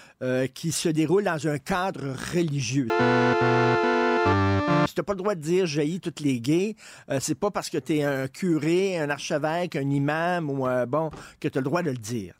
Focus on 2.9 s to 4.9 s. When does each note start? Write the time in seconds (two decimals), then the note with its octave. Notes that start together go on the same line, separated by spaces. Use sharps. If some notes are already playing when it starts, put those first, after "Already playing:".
Already playing: F4 A4
2.99 B2 B3
3.41 B2
3.83 B3
4.25 G2 D4
4.68 D3 F3